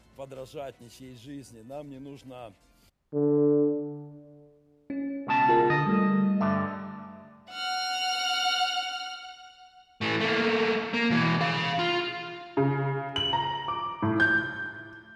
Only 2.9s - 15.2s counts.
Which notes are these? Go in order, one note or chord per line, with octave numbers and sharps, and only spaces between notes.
D3
C#4
C#2 B2 A5
F4 G#4 A#4
D3 D#5
G3 A3
G2 D3 E5
F#5 F6
E3 A3
A3 A#3
A#3
B2 E3
G#4 F5
F4
C#3
F#7
A#5
D6
A2
G6